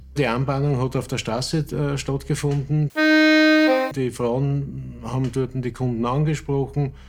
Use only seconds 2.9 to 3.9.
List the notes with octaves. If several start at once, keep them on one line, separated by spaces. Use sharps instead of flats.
D#4
C4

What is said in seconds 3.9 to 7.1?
Die Frauen haben dort die Kunden angesprochen,